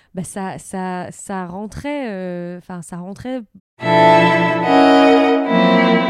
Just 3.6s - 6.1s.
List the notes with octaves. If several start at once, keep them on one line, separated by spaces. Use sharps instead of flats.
B2 F3 D4 E4 A4 E5
C#4 E4 A#4 D#5 F#5
F3 F#3 A#3 C4 E4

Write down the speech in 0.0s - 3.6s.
bah ça ça ça rentrait, enfin ça rentrait